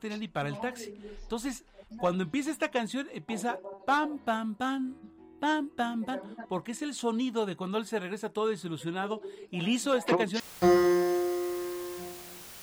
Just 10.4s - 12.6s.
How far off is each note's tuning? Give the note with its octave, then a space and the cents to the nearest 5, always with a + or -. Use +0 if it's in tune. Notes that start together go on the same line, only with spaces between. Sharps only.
F3 +20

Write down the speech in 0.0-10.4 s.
tenía ni para el taxi. Entonces, cuando empieza esta canción, empieza pam, pam, pam, pam, pam, pam, porque es el sonido de cuando él se regresa todo desilusionado y le hizo esta canción